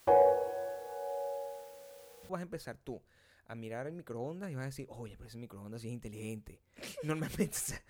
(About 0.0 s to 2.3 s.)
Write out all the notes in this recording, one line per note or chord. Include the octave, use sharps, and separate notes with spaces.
A#4 B4 C#5 F#5 G#5